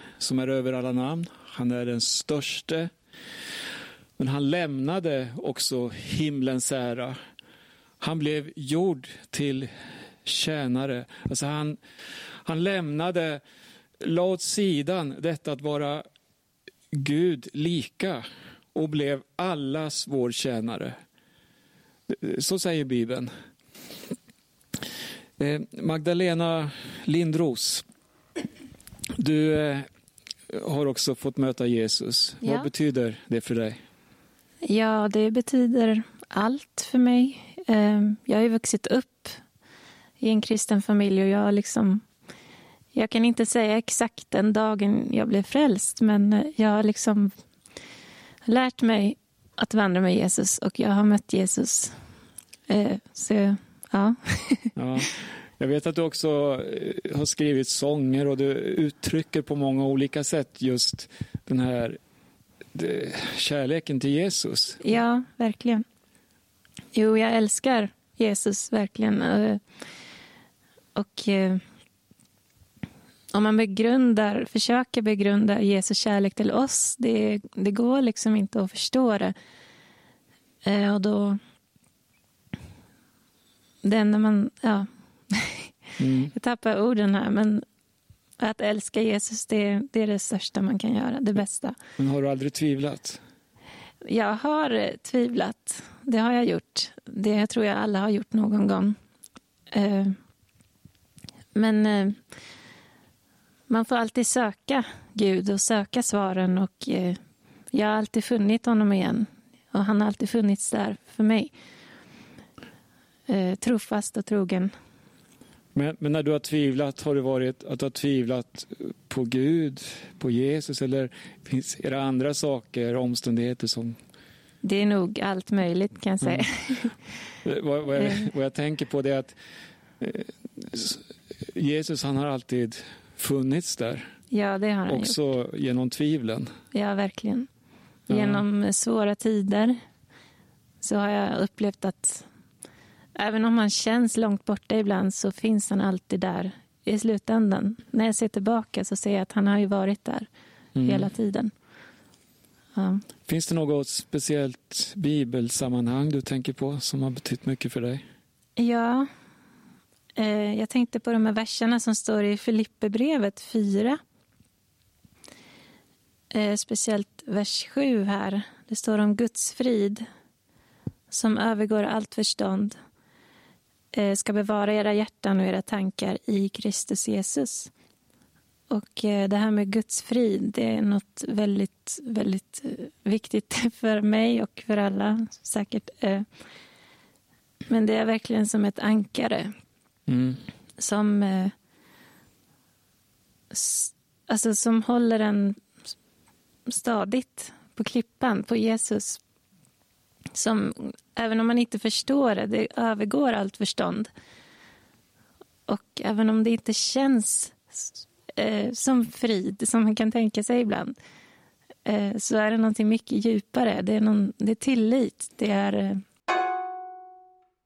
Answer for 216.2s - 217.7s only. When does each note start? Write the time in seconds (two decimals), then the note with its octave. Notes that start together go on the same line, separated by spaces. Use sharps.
216.28 F4 F#4 G#4 F#5